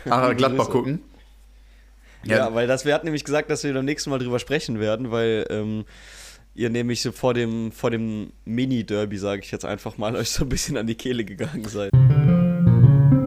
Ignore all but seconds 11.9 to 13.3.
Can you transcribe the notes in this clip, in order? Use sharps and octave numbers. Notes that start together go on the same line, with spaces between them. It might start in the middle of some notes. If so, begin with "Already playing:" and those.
C3
D3
F3
A#2
C#3
C4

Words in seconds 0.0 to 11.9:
Ah, Gladbach gucken. Ja, ja, weil das, wir hatten nämlich gesagt, dass wir beim nächsten Mal drüber sprechen werden, weil ähm, ihr nämlich so vor dem, vor dem Mini-Derby, sage ich jetzt einfach mal, euch so ein bisschen an die Kehle gegangen seid.